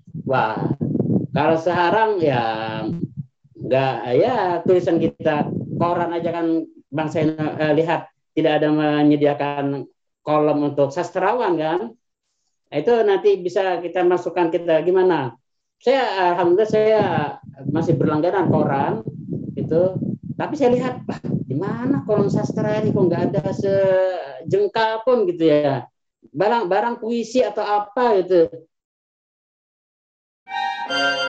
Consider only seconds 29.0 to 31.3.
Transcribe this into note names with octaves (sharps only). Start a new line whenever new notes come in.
G5 G#5 A#5
C#3 C5 F5 G6